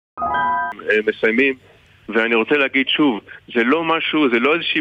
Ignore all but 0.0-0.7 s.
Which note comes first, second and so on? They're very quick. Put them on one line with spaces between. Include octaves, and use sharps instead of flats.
D#6 F5 G#5 B5 G6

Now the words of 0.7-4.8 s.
אה, מסיימים. ואני רוצה להגיד שוב, זה לא משהו, זה לא איזושהי